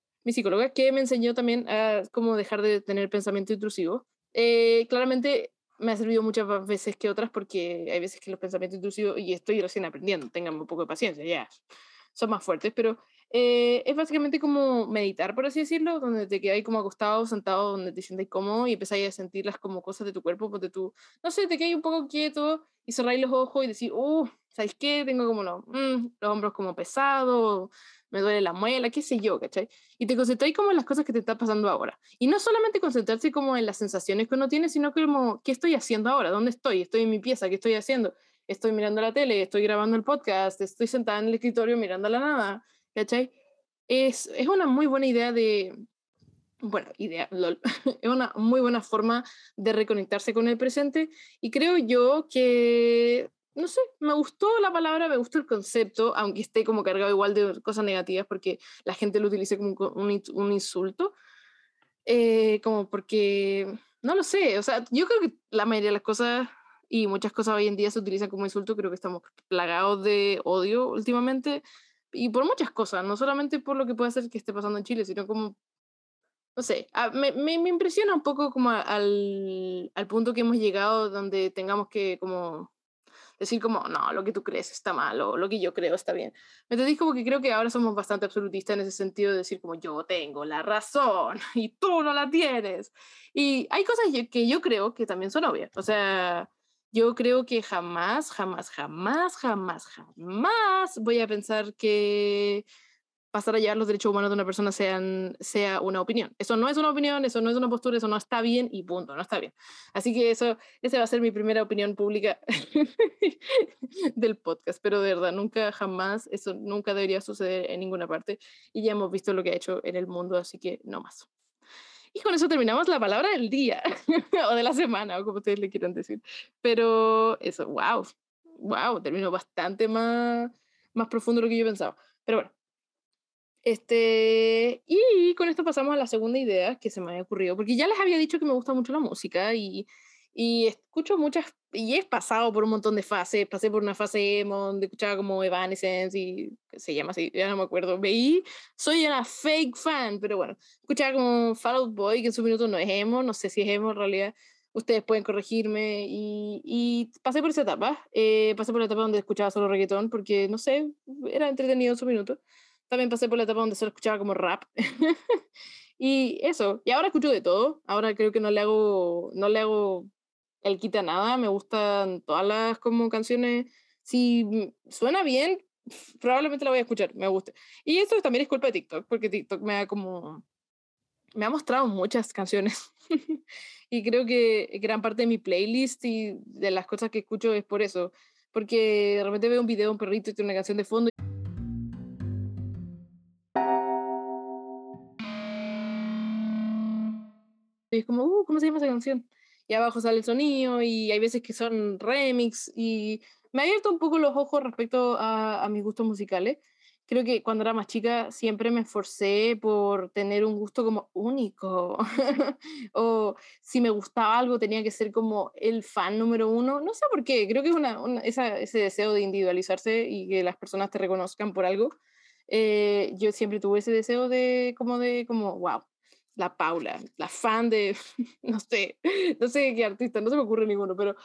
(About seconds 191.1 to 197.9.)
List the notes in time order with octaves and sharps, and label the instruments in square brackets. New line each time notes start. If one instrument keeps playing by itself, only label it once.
[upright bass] G2
F3
A#1
B1
G1
G1
F3
[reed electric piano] C4 G4 E5 F#5 G#5 A#5
[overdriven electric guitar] A3 D#5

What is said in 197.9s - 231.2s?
y es como, uh, ¿cómo se llama esa canción? Y abajo sale el sonido y hay veces que son remix y me ha abierto un poco los ojos respecto a, mis gustos musicales creo que cuando era más chica siempre me esforcé por tener un gusto como único. o si me gustaba algo tenía que ser como el fan número uno. No sé por qué, creo que es una, ese deseo de individualizarse y que las personas te reconozcan por algo. Eh, yo siempre tuve ese deseo de como de como, wow, la Paula, la fan de, no sé, no sé qué artista, no se me ocurre ninguno, pero